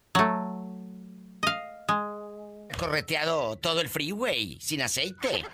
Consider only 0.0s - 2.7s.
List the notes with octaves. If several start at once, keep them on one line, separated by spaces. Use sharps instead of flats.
F#3 A3
D#5 F5
G#3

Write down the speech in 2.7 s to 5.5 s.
correteado todo el freeway, sin aceite.